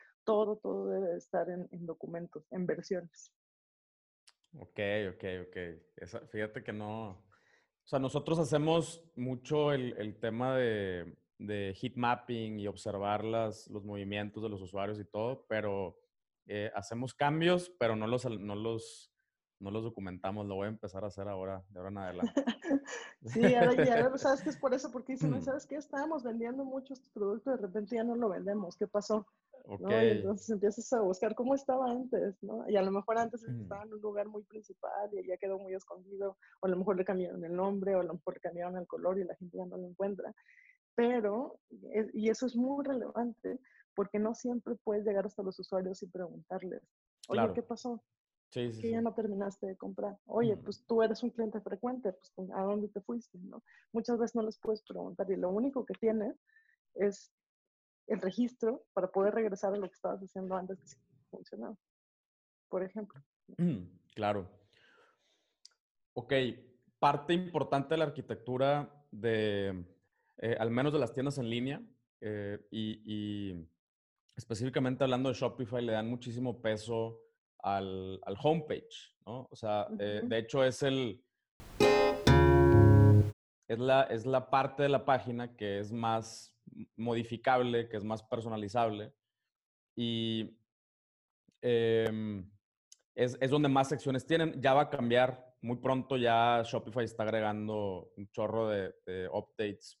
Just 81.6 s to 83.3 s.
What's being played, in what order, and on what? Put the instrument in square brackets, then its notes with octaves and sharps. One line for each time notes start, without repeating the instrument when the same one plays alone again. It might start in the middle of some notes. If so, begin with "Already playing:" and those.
[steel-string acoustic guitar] D2 C4 G#4
[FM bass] D#2 [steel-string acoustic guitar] C#3 [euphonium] F4
[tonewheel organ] G#2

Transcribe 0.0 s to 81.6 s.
todo, todo debe estar en, documentos, en versiones. Ok, ok, ok. fíjate que no, o sea, nosotros hacemos mucho el, el tema de, de heat mapping y observar las, los movimientos de los usuarios y todo, pero eh, hacemos cambios, pero no los, no los no los documentamos, lo voy a empezar a hacer ahora, de ahora en adelante. sí, ahora ya, ¿sabes qué es por eso? Porque dicen, ¿sabes qué? Estábamos vendiendo muchos productos, de repente ya no lo vendemos, ¿qué pasó? Okay. Y entonces empiezas a buscar cómo estaba antes, ¿no? Y a lo mejor antes estaba en un lugar muy principal y ya quedó muy escondido, o a lo mejor le cambiaron el nombre, o a lo mejor le cambiaron el color y la gente ya no lo encuentra. Pero, y eso es muy relevante, porque no siempre puedes llegar hasta los usuarios y preguntarles, oye, ¿qué pasó? Que ya no terminaste de comprar. Oye, pues tú eres un cliente frecuente, pues ¿a dónde te fuiste? ¿no? Muchas veces no les puedes preguntar y lo único que tienes es el registro para poder regresar a lo que estabas haciendo antes que funcionaba, por ejemplo. claro. Ok, parte importante de la arquitectura de, eh, al menos de las tiendas en línea, eh, y, y específicamente hablando de Shopify, le dan muchísimo peso al, al homepage, ¿no? O sea, eh, de hecho es, el,